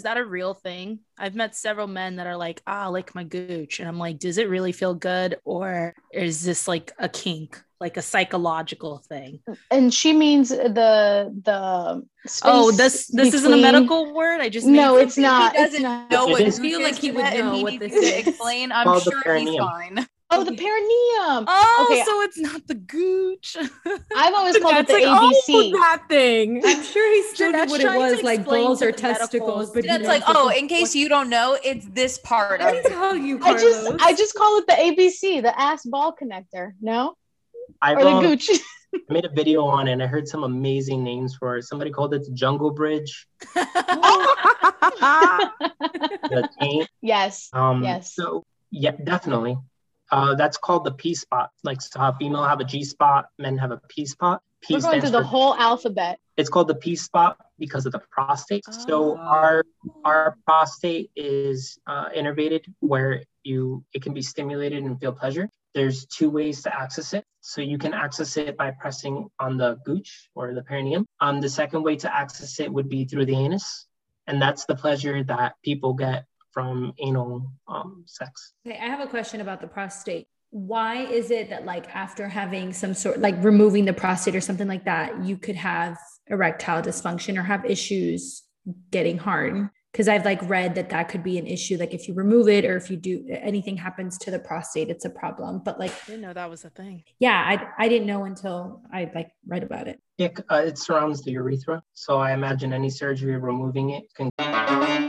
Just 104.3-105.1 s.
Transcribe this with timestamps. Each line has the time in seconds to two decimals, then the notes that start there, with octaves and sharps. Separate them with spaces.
104.39 D3
104.53 A2 A3
104.67 C#3 C#4
104.81 D3 D4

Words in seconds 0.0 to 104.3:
that a real thing? I've met several men that are like, ah, I like my gooch. And I'm like, does it really feel good? Or is this like a kink, like a psychological thing? and she means the the oh, space this this isn't a medical word. I just No, made it's not. he doesn't not. know It what is- gooch feel like he would know what this is. explain. I'm sure he's fine. Oh, the perineum. Oh, Okay. so it's not the gooch. I've always called it the like, ABC. oh, that thing. I'm sure he still knew what it trying to was, like explain balls to or testicles. But That's like, oh, in case you don't know, it's this part Let of me it. tell you, I just I just call it the ABC, the ass ball connector. No, I've or the gooch. made a video on it and I heard some amazing names for it. Somebody called it the Jungle Bridge, the taint. yes. Um, Yes. So yeah, definitely. Uh, that's called the P spot. Like so female have a G spot, men have a P spot. P We're going through the whole alphabet. It's called the P spot because of the prostate. So Oh. our our prostate is uh, innervated where you it can be stimulated and feel pleasure. There's two ways to access it. So you can access it by pressing on the gooch or the perineum. Um, the second way to access it would be through the anus, and that's the pleasure that people get from anal um, sex. Okay, I have a question about the prostate. Why is it that like after having some sort like removing the prostate or something like that, you could have erectile dysfunction or have issues getting hard? Because I've like read that that could be an issue. Like if you remove it or if you do anything happens to the prostate, it's a problem. But like, I didn't know that was a thing. yeah, I I didn't know until I like read about it. It, uh, it surrounds the urethra. So I imagine any surgery removing it can